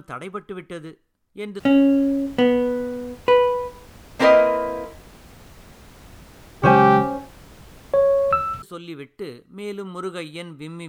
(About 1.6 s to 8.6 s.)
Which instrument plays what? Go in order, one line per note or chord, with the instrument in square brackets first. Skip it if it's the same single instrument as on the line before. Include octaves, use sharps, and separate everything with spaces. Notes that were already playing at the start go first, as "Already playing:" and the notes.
[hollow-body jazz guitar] C#4
B3
B4
[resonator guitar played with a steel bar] A#3 C4 E4 A#4 B4 D#5
[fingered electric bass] C#3 F#3 G#3 [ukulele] C#4 C5 G#5 [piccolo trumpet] G4
[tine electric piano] C#5
E6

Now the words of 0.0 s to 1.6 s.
தடைபட்டு விட்டது என்று